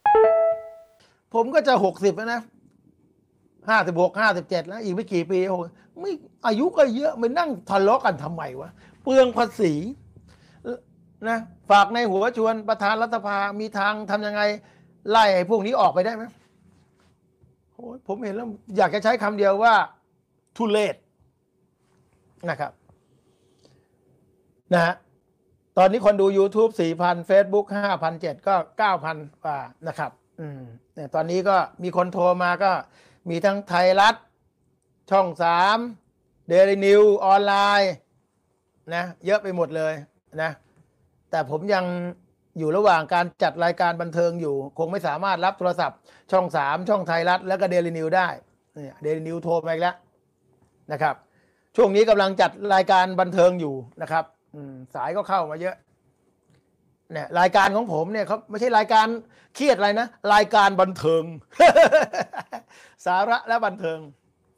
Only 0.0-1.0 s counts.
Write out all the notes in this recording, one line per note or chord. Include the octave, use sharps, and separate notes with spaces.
G#5
A4
E5